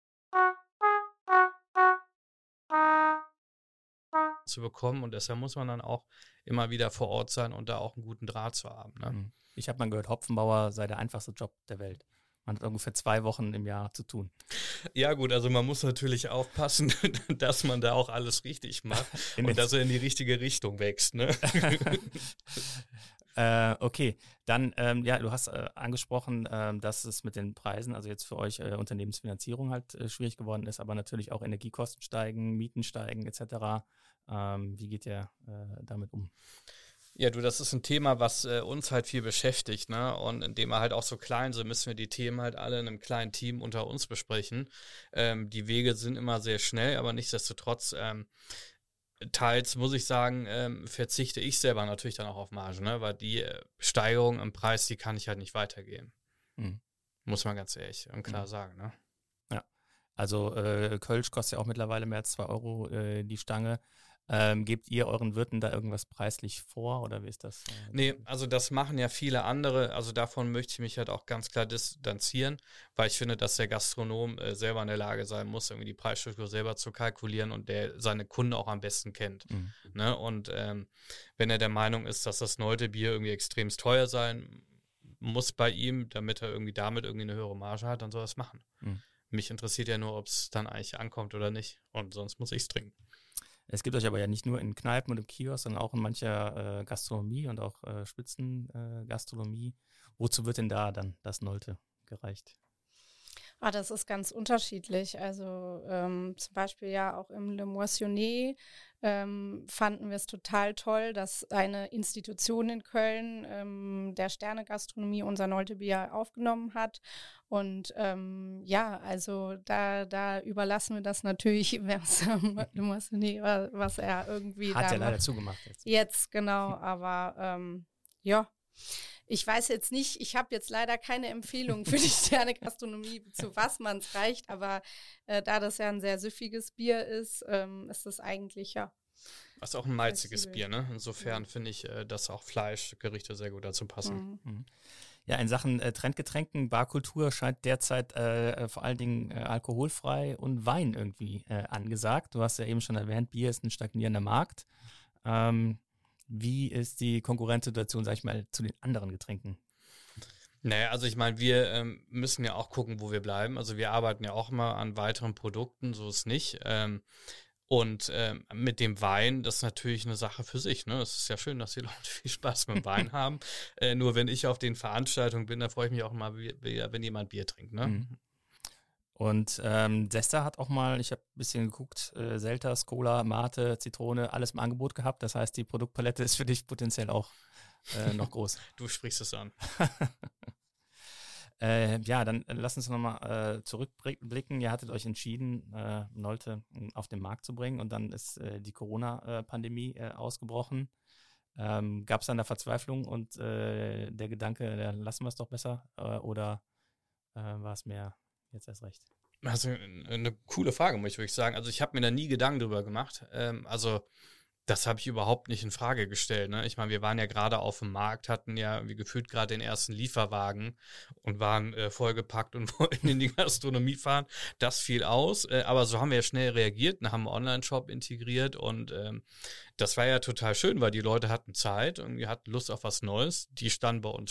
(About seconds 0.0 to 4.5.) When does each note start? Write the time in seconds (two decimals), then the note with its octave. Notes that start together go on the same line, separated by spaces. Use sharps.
0.34 F#4
0.82 G#4
1.30 F#4
1.77 F#4
2.72 D#4
4.14 D#4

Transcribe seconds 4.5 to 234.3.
zu bekommen. Und deshalb muss man dann auch immer wieder vor Ort sein und da auch einen guten Draht zu haben. Ne? Mhm. Ich habe mal gehört, Hopfenbauer sei der einfachste Job der Welt. Man hat ungefähr zwei Wochen im Jahr zu tun. Ja gut, also man muss natürlich aufpassen, dass man da auch alles richtig macht und dass er in die richtige Richtung wächst. Ne? Äh, okay, dann, ähm, ja, du hast äh, angesprochen, ähm, dass es mit den Preisen, also jetzt für euch äh, Unternehmensfinanzierung halt äh, schwierig geworden ist, aber natürlich auch Energiekosten steigen, Mieten steigen etc. Ähm, wie geht ihr äh, damit um? Ja, du, das ist ein Thema, was äh, uns halt viel beschäftigt, ne? Und indem wir halt auch so klein sind, müssen wir die Themen halt alle in einem kleinen Team unter uns besprechen. Ähm, die Wege sind immer sehr schnell, aber nichtsdestotrotz ähm, teils muss ich sagen, ähm, verzichte ich selber natürlich dann auch auf Marge, ne? Weil die äh, Steigerung im Preis, die kann ich halt nicht weitergeben. Mhm. Muss man ganz ehrlich und klar mhm. sagen, ne? Ja. Also äh, Kölsch kostet ja auch mittlerweile mehr als zwei Euro äh, die Stange. Ähm, gebt ihr euren Wirten da irgendwas preislich vor oder wie ist das? Äh, nee, also das machen ja viele andere. Also davon möchte ich mich halt auch ganz klar distanzieren, weil ich finde, dass der Gastronom äh, selber in der Lage sein muss, irgendwie die Preisstruktur selber zu kalkulieren und der seine Kunden auch am besten kennt. Mhm. Ne? Und ähm, wenn er der Meinung ist, dass das Neute Bier irgendwie extremst teuer sein muss bei ihm, damit er irgendwie damit irgendwie eine höhere Marge hat, dann soll er es machen. Mhm. Mich interessiert ja nur, ob es dann eigentlich ankommt oder nicht. Und sonst muss ich es trinken. Es gibt euch aber ja nicht nur in Kneipen und im Kiosk, sondern auch in mancher äh, Gastronomie und auch äh, Spitzengastronomie. Äh, Wozu wird denn da dann das Nolte gereicht? Ah, das ist ganz unterschiedlich. Also ähm, zum Beispiel ja auch im Le Moissonnier ähm, fanden wir es total toll, dass eine Institution in Köln ähm, der Sterne-Gastronomie unser Noltebier aufgenommen hat. Und ähm, ja, also da, da überlassen wir das natürlich was, Le Moissonnier, was er irgendwie hat da er leider zugemacht jetzt. Jetzt, genau, aber ähm, ja, ich weiß jetzt nicht, ich habe jetzt leider keine Empfehlung für die Sterne-Gastronomie, zu was man es reicht, aber äh, da das ja ein sehr süffiges Bier ist, ähm, ist das eigentlich ja. Das ist auch ein malziges Bier, ne? Insofern ja. finde ich, äh, dass auch Fleischgerichte sehr gut dazu passen. Mhm. mhm. Ja, in Sachen äh, Trendgetränken, Barkultur scheint derzeit äh, äh, vor allen Dingen äh, alkoholfrei und Wein irgendwie äh, angesagt. Du hast ja eben schon erwähnt, Bier ist ein stagnierender Markt. Ähm, wie ist die Konkurrenzsituation, sag ich mal, zu den anderen Getränken? Naja, also ich meine, wir ähm, müssen ja auch gucken, wo wir bleiben. Also wir arbeiten ja auch immer an weiteren Produkten, so ist nicht. Ähm, und ähm, mit dem Wein, das ist natürlich eine Sache für sich. Ne? Es ist ja schön, dass die Leute viel Spaß mit dem Wein haben. Äh, nur wenn ich auf den Veranstaltungen bin, da freue ich mich auch mal, wenn jemand Bier trinkt. Ne? Mhm. Und ähm, Sesta hat auch mal, ich habe ein bisschen geguckt, äh, Selters, Cola, Mate, Zitrone, alles im Angebot gehabt. Das heißt, die Produktpalette ist für dich potenziell auch äh, noch groß. du sprichst es an. äh, ja, dann lass uns nochmal äh, zurückblicken. Ihr hattet euch entschieden, äh, Nolte auf den Markt zu bringen und dann ist äh, die Corona-Pandemie äh, ausgebrochen. Ähm, Gab es dann da Verzweiflung und äh, der Gedanke, ja, lassen wir es doch besser? Äh, oder äh, war es mehr jetzt erst recht. Also eine coole Frage, muss ich wirklich sagen. Also ich habe mir da nie Gedanken drüber gemacht. Ähm, also das habe ich überhaupt nicht in Frage gestellt. Ne? Ich meine, wir waren ja gerade auf dem Markt, hatten ja wie gefühlt gerade den ersten Lieferwagen und waren äh, vollgepackt und wollten in die Gastronomie fahren. Das fiel aus, äh, aber so haben wir ja schnell reagiert und haben einen Online-Shop integriert und ähm, das war ja total schön, weil die Leute hatten Zeit und die hatten Lust auf was Neues. Die standen bei uns